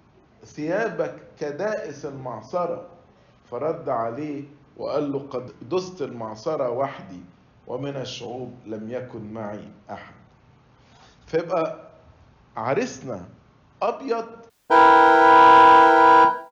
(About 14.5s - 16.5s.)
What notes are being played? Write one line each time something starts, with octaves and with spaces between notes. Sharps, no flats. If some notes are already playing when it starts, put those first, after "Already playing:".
E4 A#4 B4 G5